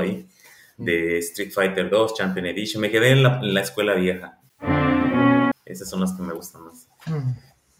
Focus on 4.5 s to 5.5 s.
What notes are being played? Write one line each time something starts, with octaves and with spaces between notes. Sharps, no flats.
F2 D3 C4 D4
B2 C#4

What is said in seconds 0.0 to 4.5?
ahí, de Street Fighter 2, Champion Edition, me quedé en la, en la escuela vieja.